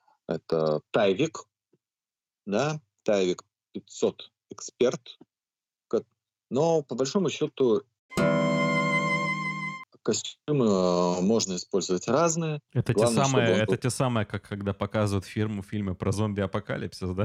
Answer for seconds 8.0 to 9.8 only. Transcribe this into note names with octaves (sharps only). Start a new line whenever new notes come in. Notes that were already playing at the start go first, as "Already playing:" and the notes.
E2 D#3 G3 C6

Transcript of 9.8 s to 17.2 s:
костюмы э, можно использовать разные. Это Главное, те самые, это те самые, как когда показывают фирму фильмы про зомби-апокалипсис, да,